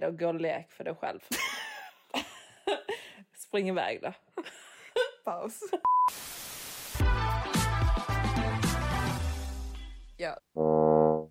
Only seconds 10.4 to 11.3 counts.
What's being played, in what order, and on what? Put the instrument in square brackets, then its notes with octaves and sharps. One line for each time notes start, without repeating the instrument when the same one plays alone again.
[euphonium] D#2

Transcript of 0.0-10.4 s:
då, gå och lek för dig själv. Spring iväg då. Paus. Ja,